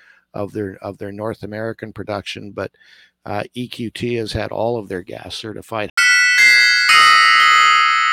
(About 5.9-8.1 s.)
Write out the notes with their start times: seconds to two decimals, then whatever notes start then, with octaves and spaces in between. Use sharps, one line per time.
5.97 F6 F#6 B6 C#7 E7
6.38 G#6 B6 C7
6.89 D#6 E6 A#6 C7 C#7 D#7
7.40 G7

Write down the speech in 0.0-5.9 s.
of their of their North American production, but uh, EQT has had all of their gas certified.